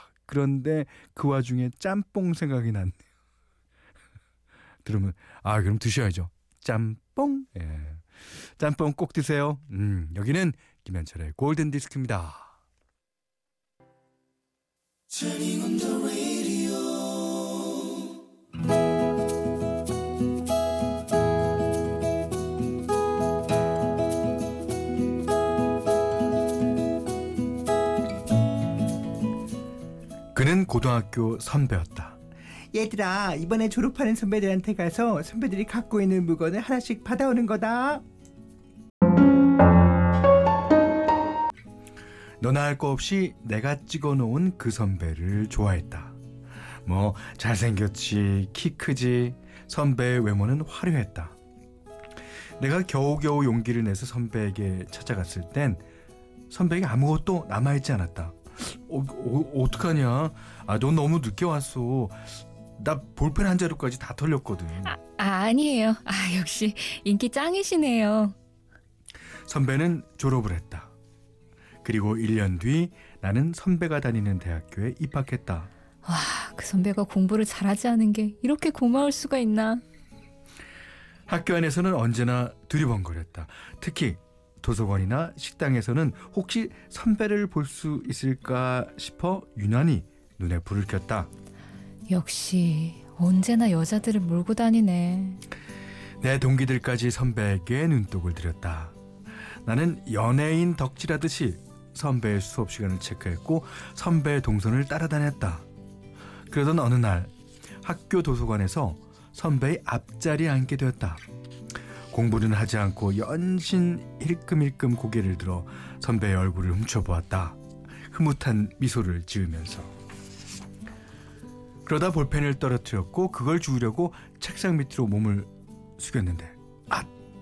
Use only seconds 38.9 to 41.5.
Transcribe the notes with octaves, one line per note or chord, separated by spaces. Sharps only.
F3
C#4
F2
C#5
A5
D#4
A#5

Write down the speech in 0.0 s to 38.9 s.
그런데 그 와중에 짬뽕 생각이 났네요. 들으면 아 그럼 드셔야죠. 짬뽕. 예. 짬뽕 꼭 드세요. 음, 여기는 김현철의 골든 디스크입니다. 고등학교 선배였다. 얘들아 이번에 졸업하는 선배들한테 가서 선배들이 갖고 있는 물건을 하나씩 받아오는 거다